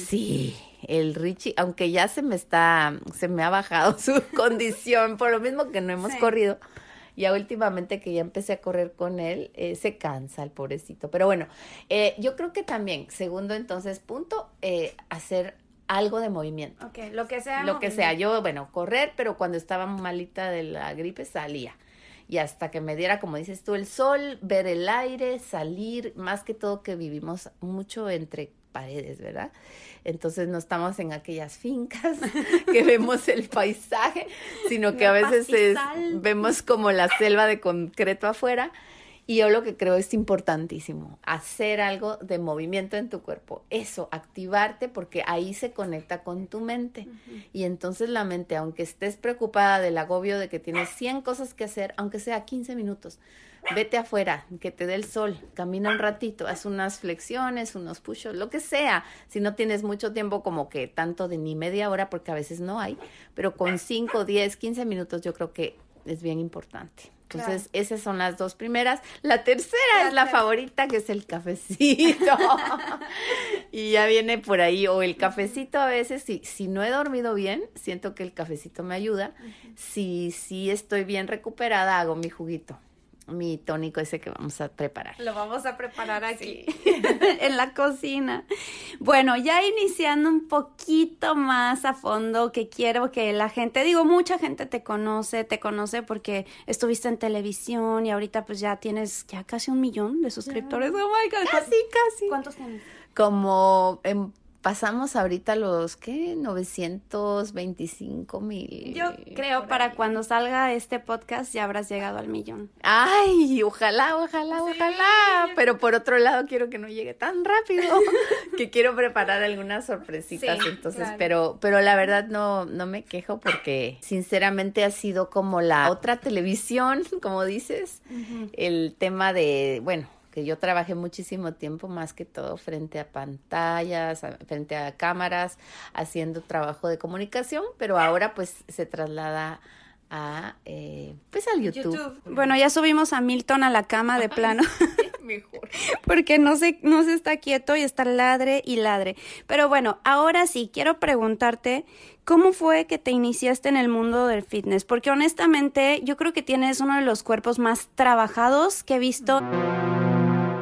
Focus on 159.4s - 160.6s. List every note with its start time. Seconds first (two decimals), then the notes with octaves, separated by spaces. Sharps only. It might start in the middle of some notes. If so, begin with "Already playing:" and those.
Already playing: B2
159.52 F3